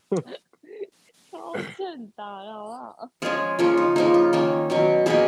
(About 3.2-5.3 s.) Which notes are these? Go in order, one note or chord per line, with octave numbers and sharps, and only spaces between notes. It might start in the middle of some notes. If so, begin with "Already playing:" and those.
F3 G#3 C#4 F4 G#4
C#3 F3 A#3 C#4 F4
D#4
C#3 F3 A#3 D#4
F4
D#3 A#3 C#4
B2 F#3 C#4
B2 A#3 C#4 G#4 B4